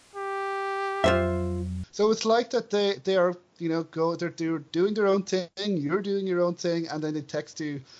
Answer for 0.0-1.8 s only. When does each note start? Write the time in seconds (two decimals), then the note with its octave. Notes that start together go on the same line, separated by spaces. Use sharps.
0.15 G4
1.04 F2 F#3 F4 C5 E5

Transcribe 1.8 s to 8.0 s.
So it's like that they, they are, you know, go they're, they're doing their own thing, you're doing your own thing, and then they text you